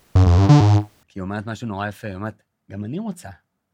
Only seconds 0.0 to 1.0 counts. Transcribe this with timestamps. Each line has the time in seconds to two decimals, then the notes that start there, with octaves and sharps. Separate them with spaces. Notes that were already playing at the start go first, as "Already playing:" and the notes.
0.15 F#2
0.27 F2
0.38 G2
0.49 D3
0.60 G#2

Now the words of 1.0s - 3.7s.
כי היא אומרת משהו נורא יפה, היא אומרת, גם אני רוצה